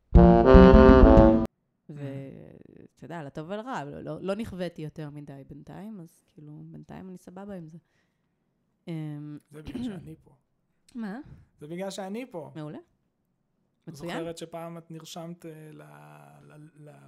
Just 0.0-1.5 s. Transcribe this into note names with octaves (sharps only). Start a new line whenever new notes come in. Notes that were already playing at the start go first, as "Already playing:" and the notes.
A#2 F3
C3
F#3
C3 A3
C#4
A2 C4
A#3